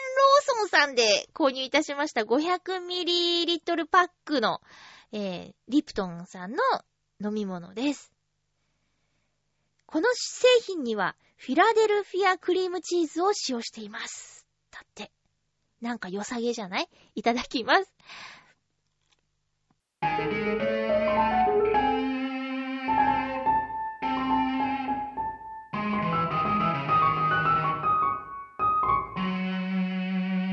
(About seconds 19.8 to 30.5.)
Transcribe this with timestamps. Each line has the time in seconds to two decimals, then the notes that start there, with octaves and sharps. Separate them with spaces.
20.03 D#3 G#5
20.18 A4
20.31 G#3 A4
20.46 A4
20.60 A3 C#5
20.89 D#5
21.08 C6
21.17 A5
21.31 F#5
21.46 G#4
21.60 A4
21.74 C4 G#5
22.88 A5
22.98 G#5
23.07 A5
23.46 A5
24.03 C4 A5
24.17 C6
24.30 A5
24.60 G#5
24.88 G#5
25.17 A5
25.74 G#3 C6
25.93 C6
26.02 E3
26.13 E6
26.31 D#3 D#6
26.45 G#3 D#6
26.60 E3 E6
26.74 C#3
26.88 D#3 D#6
27.02 C#6
27.17 D#6
27.31 F#6
27.45 E6
27.64 C#6
27.83 D#6
28.02 C#6
28.59 D#6
28.83 C6
28.88 C#6
29.16 F#3 C6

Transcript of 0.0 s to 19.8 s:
ソンさんで購入いたしました 500ml パックの、えー、リプトンさんの飲み物です。この製品には、フィラデルフィアクリームチーズを使用しています。だって。なんか良さげじゃない？いただきます。